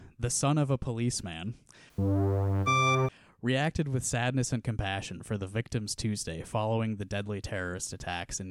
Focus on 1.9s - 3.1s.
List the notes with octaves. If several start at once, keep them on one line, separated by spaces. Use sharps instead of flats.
G2
C3 D6